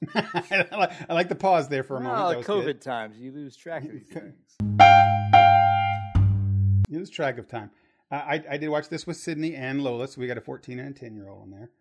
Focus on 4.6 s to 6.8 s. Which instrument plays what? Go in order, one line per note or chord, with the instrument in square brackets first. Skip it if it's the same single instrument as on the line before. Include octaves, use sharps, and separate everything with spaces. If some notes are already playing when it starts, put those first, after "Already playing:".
Already playing: [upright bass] G#2
[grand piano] F5 G5
F5 G5
[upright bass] G2